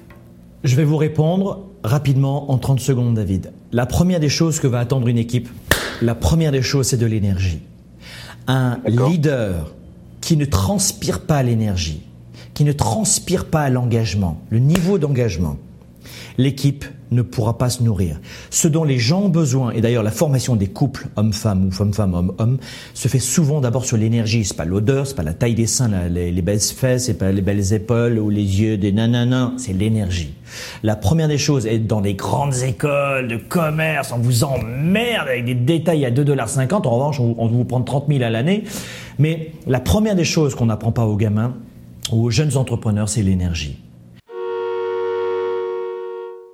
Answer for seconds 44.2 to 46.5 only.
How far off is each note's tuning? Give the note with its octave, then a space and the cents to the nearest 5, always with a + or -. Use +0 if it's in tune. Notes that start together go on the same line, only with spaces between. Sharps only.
F#4 +0 A#4 +0